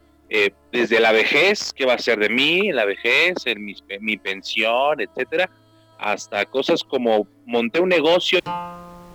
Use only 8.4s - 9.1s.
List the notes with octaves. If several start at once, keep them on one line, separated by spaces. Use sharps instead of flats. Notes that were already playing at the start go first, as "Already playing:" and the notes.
F3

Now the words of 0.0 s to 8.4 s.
eh, desde la vejez, ¿qué va a ser de mí en la vejez, en mi, mi, pensión, etcétera? Hasta cosas como monté un negocio